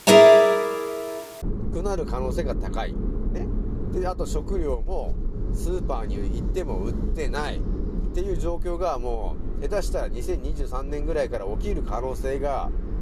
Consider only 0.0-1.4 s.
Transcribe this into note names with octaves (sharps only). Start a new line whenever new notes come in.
E4 G#4 A#4 D5 E5 A#5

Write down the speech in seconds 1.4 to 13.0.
くなる可能性が高い。ね。で、あと食料もスーパーに行っても売ってないっ ていう状況がもう下手したら2023年ぐらいから起きる可能性が